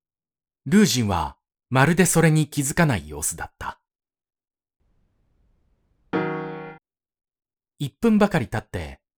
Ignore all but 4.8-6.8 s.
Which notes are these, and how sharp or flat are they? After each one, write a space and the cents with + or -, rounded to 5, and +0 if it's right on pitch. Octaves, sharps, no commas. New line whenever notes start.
D#3 +25 F#3 +0 C#4 +0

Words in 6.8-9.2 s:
一分ばかり経って、